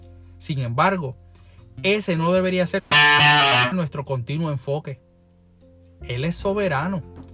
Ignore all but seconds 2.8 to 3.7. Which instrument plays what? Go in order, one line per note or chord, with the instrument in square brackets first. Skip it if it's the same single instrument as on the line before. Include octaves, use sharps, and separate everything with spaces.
[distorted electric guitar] D3
D3
C#3
B2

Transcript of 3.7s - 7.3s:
nuestro continuo enfoque. Él es soberano